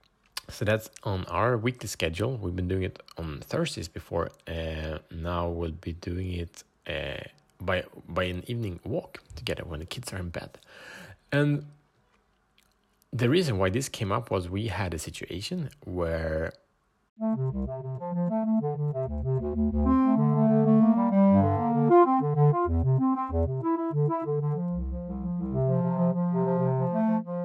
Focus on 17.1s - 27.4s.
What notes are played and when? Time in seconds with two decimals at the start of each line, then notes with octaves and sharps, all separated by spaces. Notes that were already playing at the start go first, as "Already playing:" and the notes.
17.19 A3
17.35 C3
17.51 C2
17.66 C3
17.82 C3
17.98 F3
18.13 F3
18.29 A3
18.44 A3
18.60 D3
18.76 D3
18.92 C3
19.08 D2
19.23 C3
19.39 D2
19.54 D2
19.70 D2
19.85 C4
20.01 A3
20.17 D3
20.33 A3
20.48 D3
20.64 A3
20.80 A#3
20.96 G3
21.11 G3
21.27 G2
21.42 D3
21.58 A#3
21.73 D3
21.89 F4
22.05 C4
22.21 D3
22.36 D3
22.52 F4
22.67 E2
22.83 C3
22.99 C4
23.15 C4
23.31 E2
23.46 C3
23.62 E4
23.77 E4
23.93 D3
24.08 E4
24.24 D3
24.40 D3
24.55 F3
24.71 C2
24.87 F3
25.03 C2
25.18 F3
25.34 C2
25.50 C3
25.65 F3
25.81 C3
25.96 F3
26.12 F3
26.28 C3
26.44 F3
26.59 C3
26.75 F3
26.91 A3
27.06 F3
27.22 F3